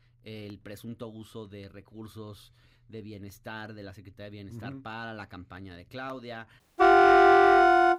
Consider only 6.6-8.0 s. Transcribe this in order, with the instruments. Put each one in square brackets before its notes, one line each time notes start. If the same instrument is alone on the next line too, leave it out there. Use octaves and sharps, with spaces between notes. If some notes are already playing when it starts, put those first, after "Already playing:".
[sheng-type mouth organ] F4 F#5 [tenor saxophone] G4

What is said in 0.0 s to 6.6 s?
el presunto uso de recursos de bienestar de la Secretaría de Bienestar para la campaña de Claudia.